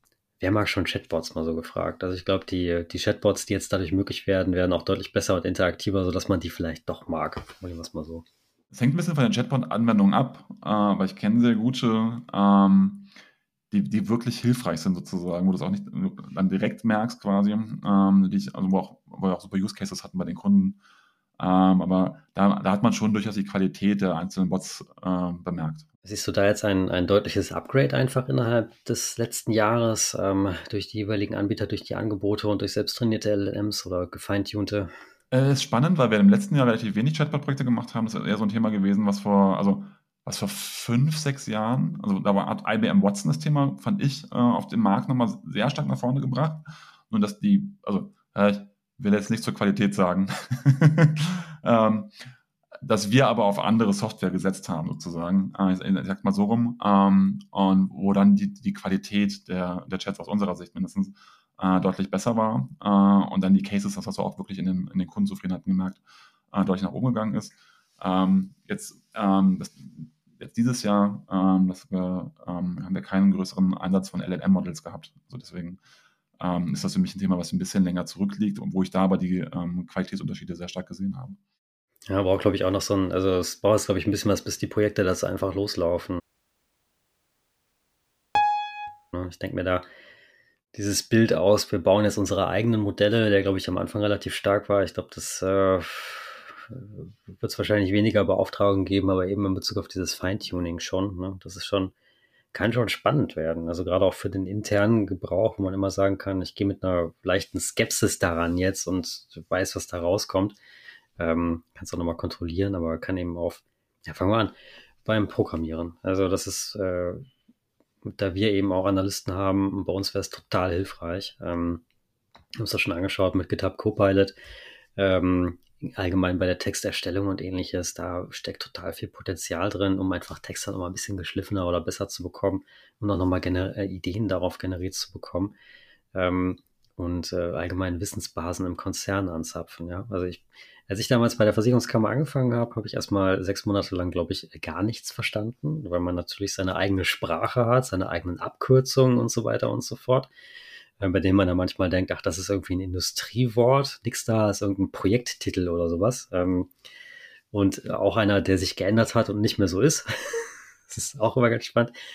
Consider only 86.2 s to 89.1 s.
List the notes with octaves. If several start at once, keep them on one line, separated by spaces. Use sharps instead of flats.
G#5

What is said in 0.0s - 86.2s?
wer mag schon Chatbots mal so gefragt? Also ich glaube, die, die Chatbots, die jetzt dadurch möglich werden, werden auch deutlich besser und interaktiver, sodass man die vielleicht doch mag. Wir es mal so. Hängt ein bisschen von den Chatbot-Anwendungen ab, äh, weil ich kenne sehr gute, ähm, die, die wirklich hilfreich sind sozusagen, wo du es auch nicht dann direkt merkst quasi, ähm, die ich, also wo, auch, wo wir auch super Use Cases hatten bei den Kunden, ähm, aber da, da hat man schon durchaus die Qualität der einzelnen Bots äh, bemerkt. Siehst du da jetzt ein, ein deutliches Upgrade einfach innerhalb des letzten Jahres ähm, durch die jeweiligen Anbieter, durch die Angebote und durch selbsttrainierte LLMs oder gefeintunte? Es ist spannend, weil wir im letzten Jahr relativ wenig Chatbot-Projekte gemacht haben. Das ist eher so ein Thema gewesen, was vor, also was vor fünf, sechs Jahren, also da war IBM Watson das Thema, fand ich, äh, auf dem Markt nochmal sehr stark nach vorne gebracht. Nur dass die, also äh, will jetzt nicht zur Qualität sagen, ähm, dass wir aber auf andere Software gesetzt haben, sozusagen. Äh, ich, ich sag mal so rum. Ähm, und wo dann die, die Qualität der, der Chats aus unserer Sicht mindestens äh, deutlich besser war. Äh, und dann die Cases, das hast du auch wirklich in den, in den Kundenzufriedenheiten gemerkt, äh, deutlich nach oben gegangen ist. Ähm, jetzt, ähm, das, jetzt dieses Jahr ähm, wir, ähm, haben wir keinen größeren Einsatz von LLM-Models gehabt. Also deswegen ähm, ist das für mich ein Thema, was ein bisschen länger zurückliegt und wo ich da aber die ähm, Qualitätsunterschiede sehr stark gesehen habe. Ja, braucht, glaube ich, auch noch so ein, also es braucht, glaube ich, ein bisschen was, bis die Projekte das einfach loslaufen.